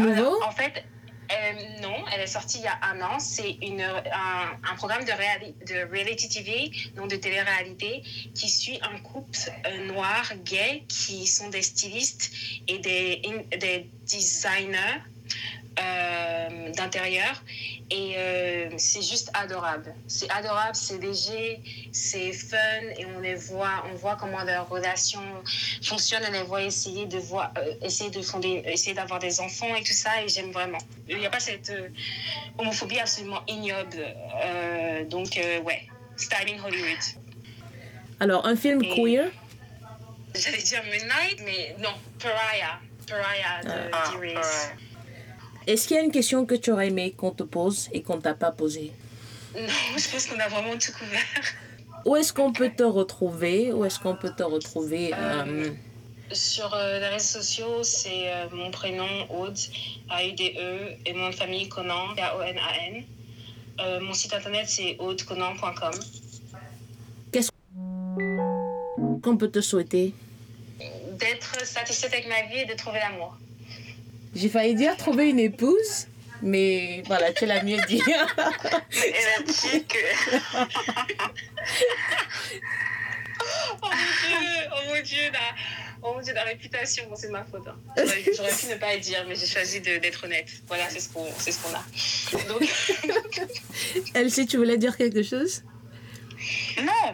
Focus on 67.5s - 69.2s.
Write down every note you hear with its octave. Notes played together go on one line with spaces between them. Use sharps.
F#3
G4 B6
B4 G#5 A5
C#3 A#3 B3 D#4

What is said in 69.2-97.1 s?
qu'on peut te souhaiter? D'être satisfaite avec ma vie et de trouver l'amour. J'ai failli dire trouver une épouse? Mais voilà, tu l'as mieux dit. Elle a dit que. oh mon dieu, oh mon dieu, la, oh mon dieu, la réputation, bon, c'est ma faute. Hein. J'aurais pu ne pas le dire, mais j'ai choisi d'être honnête. Voilà, c'est ce qu'on ce qu'on a. Donc... Elsie, tu voulais dire quelque chose? Non,